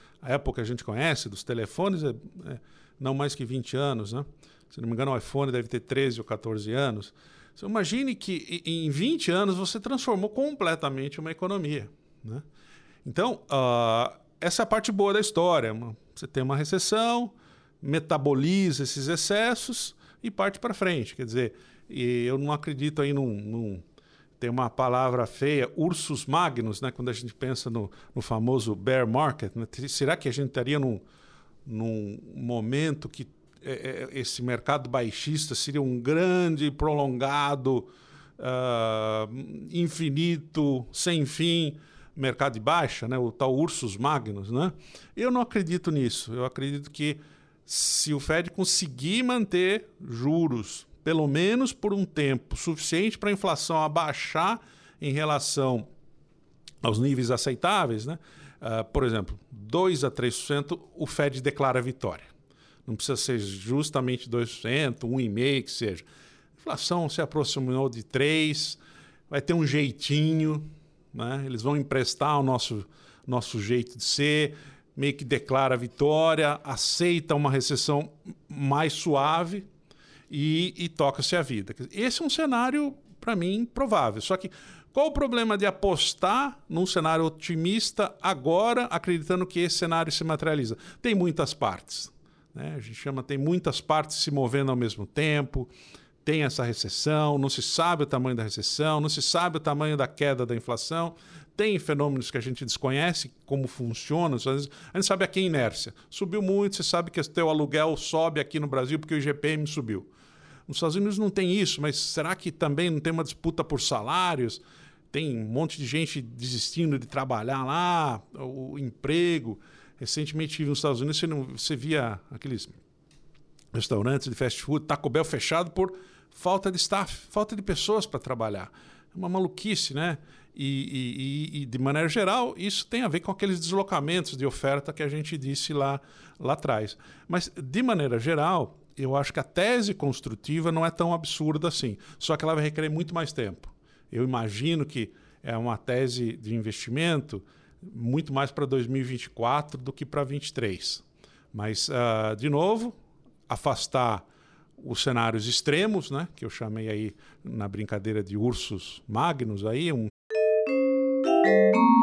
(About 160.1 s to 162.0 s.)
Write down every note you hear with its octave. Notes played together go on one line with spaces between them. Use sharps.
A4 D#5
C#4 C5
E4 G4 E5 F5 G5
G3 A4 C5 D#5
A3 A#3 C4 A#5 C#6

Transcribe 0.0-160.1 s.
a Apple que a gente conhece, dos telefones, é, é não mais que 20 anos. Né? Se não me engano, o iPhone deve ter 13 ou 14 anos. Você imagine que em 20 anos você transformou completamente uma economia. Né? Então, uh, essa é a parte boa da história. Você tem uma recessão, metaboliza esses excessos e parte para frente. Quer dizer, eu não acredito aí num, num, Tem uma palavra feia, ursus magnus, né? quando a gente pensa no, no famoso bear market. Né? Será que a gente estaria num, num momento que é, é, esse mercado baixista seria um grande, prolongado, uh, infinito, sem fim mercado de baixa, né? o tal Ursus Magnus? Né? Eu não acredito nisso. Eu acredito que se o Fed conseguir manter juros, pelo menos por um tempo suficiente para a inflação abaixar em relação aos níveis aceitáveis, né? Uh, por exemplo, 2 a 3%, o Fed declara vitória. Não precisa ser justamente 2%, 1,5% que seja. A inflação se aproximou de 3%, vai ter um jeitinho, né? eles vão emprestar o nosso, nosso jeito de ser, meio que declara a vitória, aceita uma recessão mais suave e, e toca-se a vida. Esse é um cenário, para mim, provável. Só que qual o problema de apostar num cenário otimista agora, acreditando que esse cenário se materializa? Tem muitas partes. Né? A gente chama, tem muitas partes se movendo ao mesmo tempo tem essa recessão, não se sabe o tamanho da recessão, não se sabe o tamanho da queda da inflação, tem fenômenos que a gente desconhece como funcionam, a gente sabe aqui a inércia. Subiu muito, você sabe que o teu aluguel sobe aqui no Brasil porque o IGPM subiu. Nos Estados Unidos não tem isso, mas será que também não tem uma disputa por salários? Tem um monte de gente desistindo de trabalhar lá, o emprego. Recentemente estive nos Estados Unidos, você, não, você via aqueles restaurantes de fast food, Taco Bell fechado por falta de staff, falta de pessoas para trabalhar. É uma maluquice, né? E, e, e, de maneira geral, isso tem a ver com aqueles deslocamentos de oferta que a gente disse lá, lá atrás. Mas, de maneira geral, eu acho que a tese construtiva não é tão absurda assim. Só que ela vai requerer muito mais tempo. Eu imagino que é uma tese de investimento muito mais para 2024 do que para 2023. Mas, uh, de novo, afastar os cenários extremos, né, que eu chamei aí na brincadeira de ursos magnos, aí, um